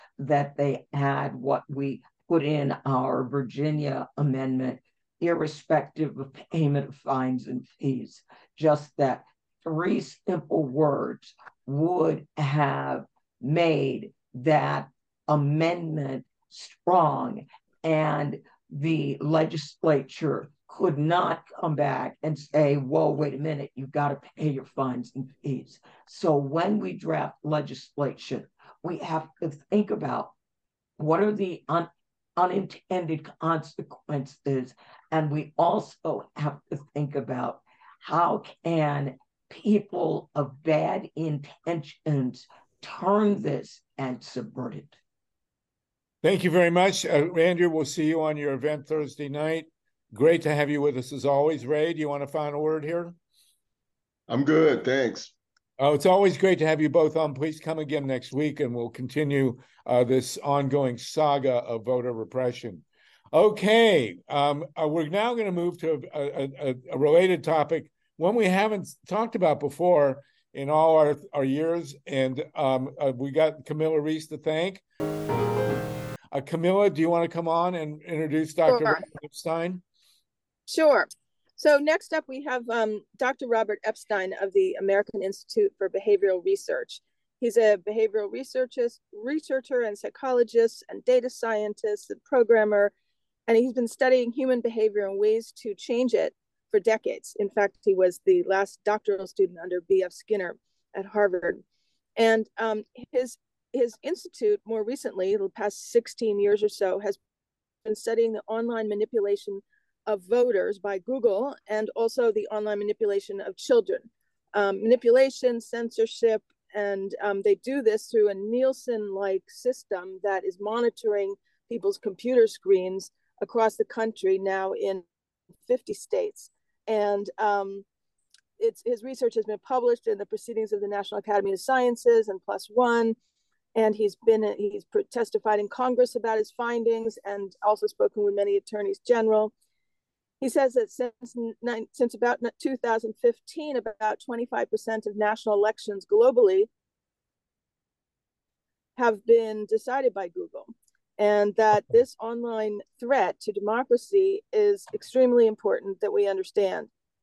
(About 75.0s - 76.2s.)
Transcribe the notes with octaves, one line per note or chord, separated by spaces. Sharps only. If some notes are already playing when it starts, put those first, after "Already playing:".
Already playing: G#2 D#3 G#3 C#5
A#2 G3 C4 A#4
G#4
A#4
C5
C2 C3 D#3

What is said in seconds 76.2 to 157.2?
Uh, Camilla, do you want to come on and introduce Dr. Sure. Epstein? Sure. So next up, we have um, Dr. Robert Epstein of the American Institute for Behavioral Research. He's a behavioral researcher, researcher and psychologist and data scientist and programmer, and he's been studying human behavior and ways to change it for decades. In fact, he was the last doctoral student under B.F. Skinner at Harvard. And um, his his institute, more recently, the past 16 years or so, has been studying the online manipulation of voters by Google and also the online manipulation of children. Um, manipulation, censorship, and um, they do this through a Nielsen like system that is monitoring people's computer screens across the country now in 50 states. And um, it's, his research has been published in the Proceedings of the National Academy of Sciences and One. And he's been he's testified in Congress about his findings and also spoken with many attorneys general. He says that since, since about 2015, about 25% of national elections globally have been decided by Google, and that this online threat to democracy is extremely important that we understand.